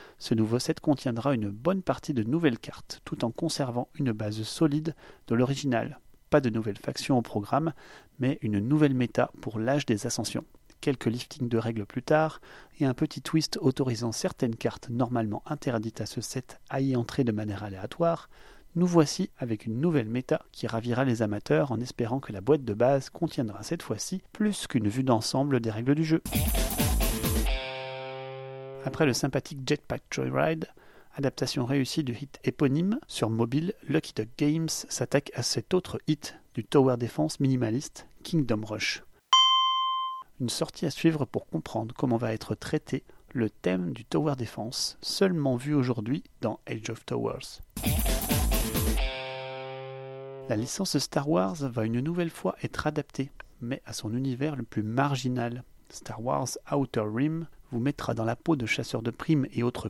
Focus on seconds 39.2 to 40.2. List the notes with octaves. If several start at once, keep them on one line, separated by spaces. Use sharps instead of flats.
C6